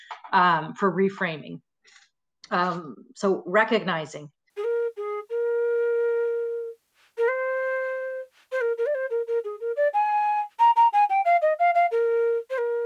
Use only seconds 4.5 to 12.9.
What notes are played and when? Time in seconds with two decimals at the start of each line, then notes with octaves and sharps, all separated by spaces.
4.57 G#4
4.64 A#4
4.97 G#4
5.29 A#4
7.17 A#4
7.28 C5
8.52 C5
8.61 A#4
8.78 A#4
8.86 D5
8.94 C5
9.10 A#4
9.27 A#4
9.44 G#4
9.60 A#4
9.76 D5
9.93 G#5
10.59 A#5
10.76 A#5
10.93 G#5
11.09 G5
11.25 F5
11.42 D#5
11.59 F5
11.75 F5
11.91 A#4
12.50 C5
12.58 A#4